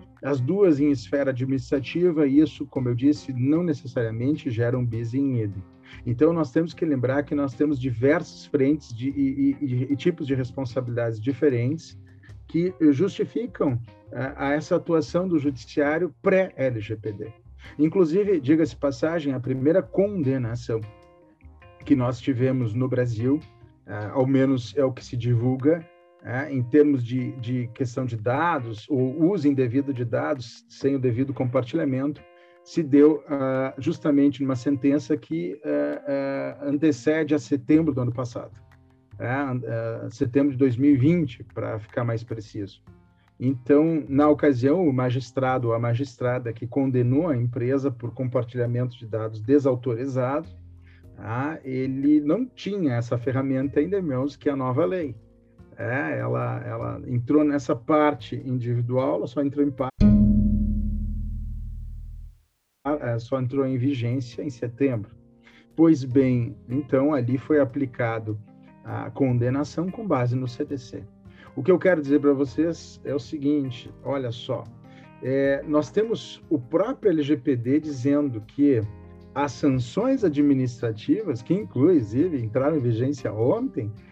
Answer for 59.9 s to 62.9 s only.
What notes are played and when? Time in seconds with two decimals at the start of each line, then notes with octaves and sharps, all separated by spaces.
60.00 D#1 A#1 A2 G#3